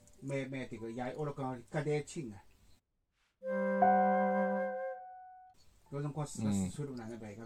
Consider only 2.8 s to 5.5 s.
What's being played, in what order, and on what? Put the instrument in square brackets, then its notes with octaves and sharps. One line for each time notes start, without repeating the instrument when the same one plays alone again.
[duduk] G3 [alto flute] C5
[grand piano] F#5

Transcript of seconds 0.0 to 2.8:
蛮蛮迭个，爷爷屋里讲隔代亲啊。